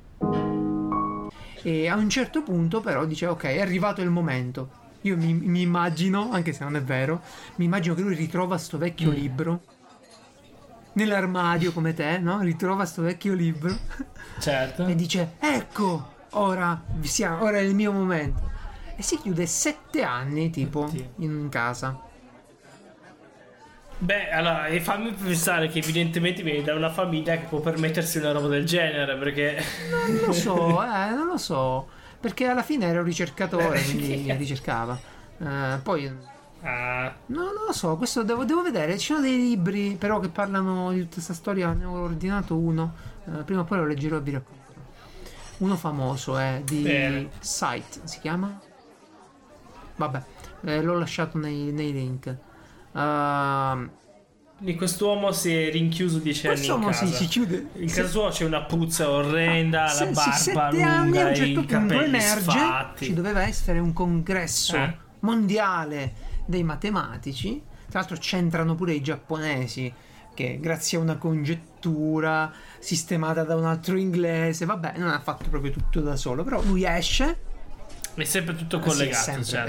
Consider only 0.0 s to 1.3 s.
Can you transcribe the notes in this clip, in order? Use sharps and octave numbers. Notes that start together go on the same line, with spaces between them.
G#2 D#3 G#3 B3
C#6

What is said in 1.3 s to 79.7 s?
e a un certo punto però dice ok, è arrivato il momento. Io mi, mi immagino, anche se non è vero, mi immagino che lui ritrova sto vecchio Mm. libro nell'armadio come te, no? Ritrova sto vecchio libro Certo. e dice ecco, ora, siamo- ora è il mio momento. E si chiude sette anni tipo Oddio. in casa. Beh, allora, e fammi pensare che evidentemente vieni da una famiglia che può permettersi una roba del genere, perché... Non lo so, eh, non lo so. Perché alla fine era un ricercatore, Eh, quindi ricercava. Eh, poi, Ah, no, non lo so, questo devo, devo vedere. Ci sono dei libri però che parlano di tutta questa storia. Ne ho ordinato uno. Eh, prima o poi lo leggerò e vi racconterò. Uno famoso è di Bene. Sight, si chiama? Vabbè, eh, l'ho lasciato nei, nei link. Ehm, quindi quest'uomo si è rinchiuso dieci anni in casa. si, si chiude. In casa sua c'è una puzza orrenda, Se- la barba lunga, anni a un certo i punto capelli emerge sfatti. ci doveva essere un congresso Eh. mondiale dei matematici tra l'altro c'entrano pure i giapponesi che grazie a una congettura sistemata da un altro inglese vabbè non ha fatto proprio tutto da solo però lui esce È sempre tutto Ah, sì, collegato, è sempre, certo.